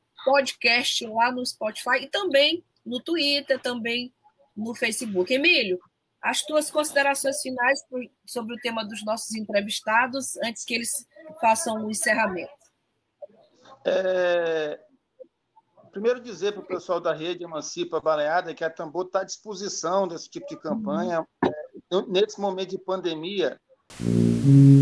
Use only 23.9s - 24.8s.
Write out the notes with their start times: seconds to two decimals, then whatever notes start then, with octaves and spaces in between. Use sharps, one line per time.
24.01 A#1
24.44 C#3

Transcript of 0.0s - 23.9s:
podcast lá no Spotify e também no Twitter, também no Facebook. Emílio, as tuas considerações finais sobre o tema dos nossos entrevistados, antes que eles façam o encerramento. É, primeiro dizer para o pessoal da rede Emancipa Baleada que a Tambor está à disposição desse tipo de campanha. É, nesse momento de pandemia,